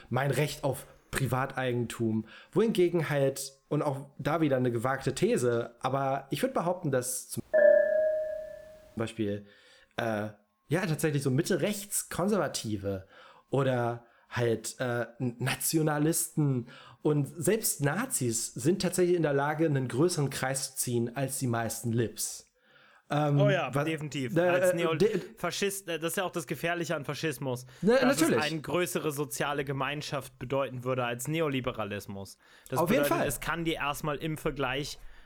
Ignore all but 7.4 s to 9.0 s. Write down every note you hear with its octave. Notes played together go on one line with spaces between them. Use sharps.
D5 D#5